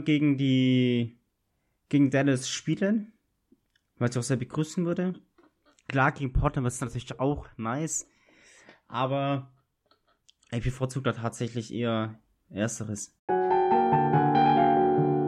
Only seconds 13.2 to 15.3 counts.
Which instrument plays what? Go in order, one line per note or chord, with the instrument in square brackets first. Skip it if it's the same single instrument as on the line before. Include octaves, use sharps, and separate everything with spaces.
[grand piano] F#3 F#5 G#5
F#3 G5 A5
A#3 G5 A5
D3 G5 A5
D3 F#5 G#5
A#3 G5
G#5
F#3 F5 G5
F#3
D3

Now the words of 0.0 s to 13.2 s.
gegen die, gegen Dallas spielen. Was ich auch sehr begrüßen würde. Klar, gegen Portland ist natürlich auch nice. Aber ich bevorzuge da tatsächlich eher Ersteres,